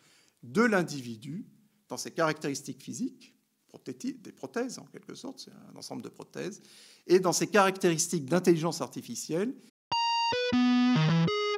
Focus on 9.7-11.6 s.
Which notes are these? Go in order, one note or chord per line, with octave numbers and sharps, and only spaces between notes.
A#5
B4
B3
D#3
E3
G#4